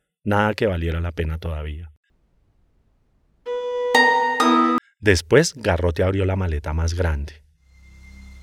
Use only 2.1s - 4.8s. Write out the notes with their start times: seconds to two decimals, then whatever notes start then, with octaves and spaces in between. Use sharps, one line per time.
3.46 B4
3.95 A#5
4.40 B3 E4 D#6